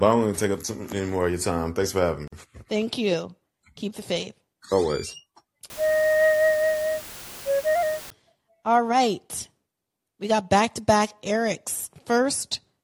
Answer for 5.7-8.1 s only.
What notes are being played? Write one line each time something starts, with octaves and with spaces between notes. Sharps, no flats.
D#5
C#5
D#5
F5
D#5